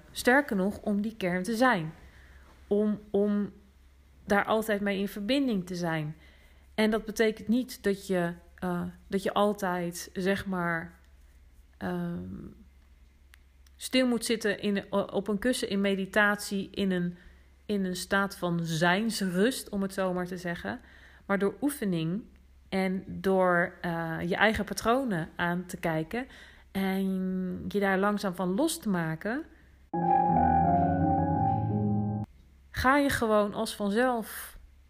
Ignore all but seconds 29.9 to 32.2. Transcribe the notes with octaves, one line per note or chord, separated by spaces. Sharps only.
F3 G#5
G5
G#5
E2 G5
F#5
G5
F#2 F5
F#5
D#3 G5
G#5
A2 G5
G#3